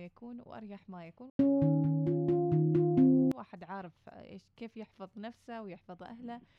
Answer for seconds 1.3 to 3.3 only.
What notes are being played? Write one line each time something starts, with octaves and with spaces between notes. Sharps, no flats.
C#4
D#3
D#3
F4
F4
D#3
F4
C4